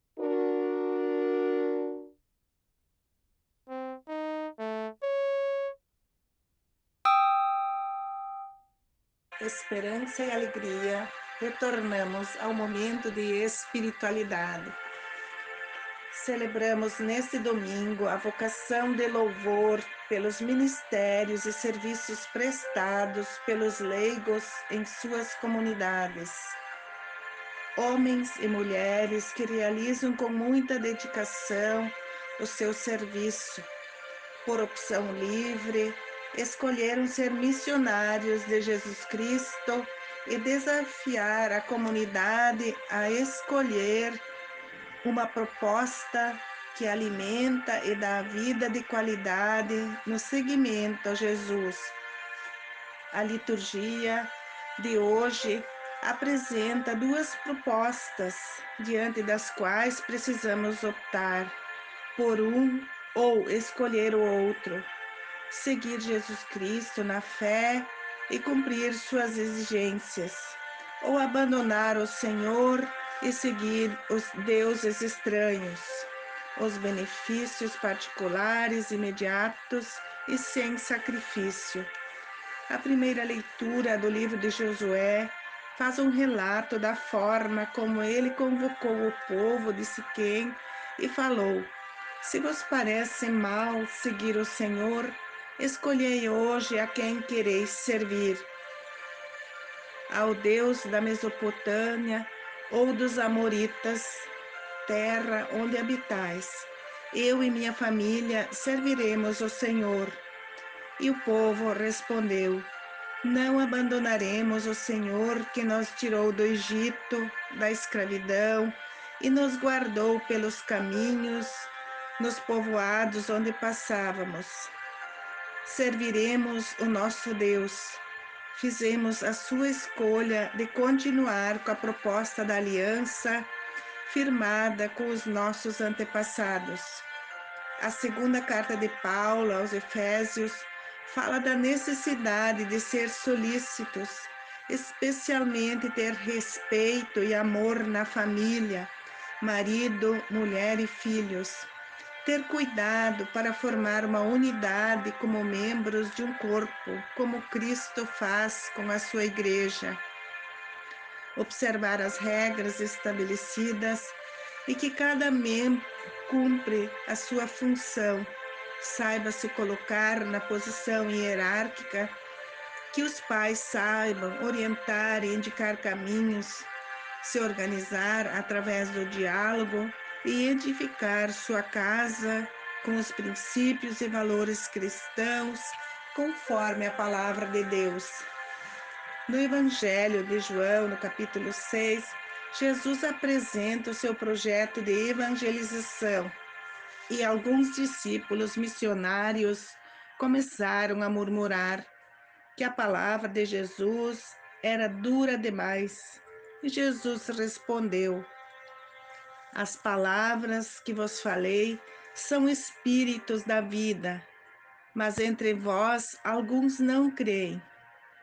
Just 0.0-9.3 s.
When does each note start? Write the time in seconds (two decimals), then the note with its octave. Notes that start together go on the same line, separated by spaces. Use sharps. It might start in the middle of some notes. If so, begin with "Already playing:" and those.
0.20 D4 F#4 A#4
3.69 C4
4.08 D#4
4.59 A3
5.03 C#5
7.05 G5 D#6 E6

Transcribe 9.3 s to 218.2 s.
esperança e alegria, retornamos ao momento de espiritualidade. Celebramos neste domingo a vocação de louvor pelos ministérios e serviços prestados pelos leigos em suas comunidades. Homens e mulheres que realizam com muita dedicação o seu serviço, por opção livre, escolheram ser missionários de Jesus Cristo e desafiar a comunidade a escolher uma proposta que alimenta e dá vida de qualidade no seguimento a Jesus. A liturgia de hoje apresenta duas propostas diante das quais precisamos optar por um ou escolher o outro seguir Jesus Cristo na fé e cumprir suas exigências, ou abandonar o Senhor e seguir os deuses estranhos, os benefícios particulares imediatos e sem sacrifício. A primeira leitura do livro de Josué faz um relato da forma como ele convocou o povo de Siquém e falou: Se vos parece mal seguir o Senhor, Escolhei hoje a quem quereis servir: ao Deus da Mesopotâmia ou dos Amoritas, terra onde habitais. Eu e minha família serviremos o Senhor. E o povo respondeu: Não abandonaremos o Senhor que nos tirou do Egito, da escravidão, e nos guardou pelos caminhos, nos povoados onde passávamos serviremos o nosso Deus. Fizemos a sua escolha de continuar com a proposta da aliança firmada com os nossos antepassados. A segunda carta de Paulo aos Efésios fala da necessidade de ser solícitos, especialmente ter respeito e amor na família, marido, mulher e filhos ter cuidado para formar uma unidade como membros de um corpo, como Cristo faz com a sua igreja. Observar as regras estabelecidas e que cada membro cumpre a sua função, saiba se colocar na posição hierárquica, que os pais saibam orientar e indicar caminhos, se organizar através do diálogo e edificar sua casa com os princípios e valores cristãos, conforme a palavra de Deus. No Evangelho de João, no capítulo 6, Jesus apresenta o seu projeto de evangelização e alguns discípulos missionários começaram a murmurar que a palavra de Jesus era dura demais. E Jesus respondeu: as palavras que vos falei são espíritos da vida, mas entre vós alguns não creem.